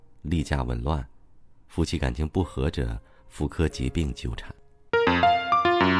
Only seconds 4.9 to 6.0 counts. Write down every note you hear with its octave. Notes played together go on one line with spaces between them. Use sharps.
A#4
F2
F5
D6
F4
F#2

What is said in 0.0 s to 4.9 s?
例假紊乱，夫妻感情不和者妇科疾病纠缠。